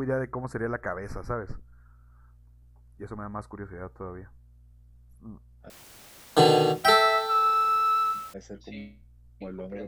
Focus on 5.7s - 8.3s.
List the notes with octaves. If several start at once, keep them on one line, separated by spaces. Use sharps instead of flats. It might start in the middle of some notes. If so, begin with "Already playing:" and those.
B2 D3 D#3
A4 E5 G5
E6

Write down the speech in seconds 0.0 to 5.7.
idea de cómo sería la cabeza, ¿sabes? Y eso me da más curiosidad todavía. Ha